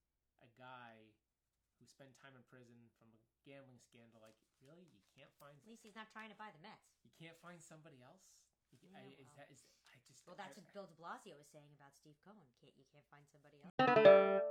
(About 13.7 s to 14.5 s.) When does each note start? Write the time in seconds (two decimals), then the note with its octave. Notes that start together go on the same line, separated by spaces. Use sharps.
13.79 C4
13.87 B3
13.96 A3
14.05 G3 D5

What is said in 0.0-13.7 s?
a guy who spent time in prison from a gambling scandal. Like, really, you can't find At least he's not trying to buy the Mets. you can't find somebody else. You can, I, Yeah, is well. that is I just Well, that's I- what Bill De Blasio was saying about Steve Cohen. Can't you can't find somebody else?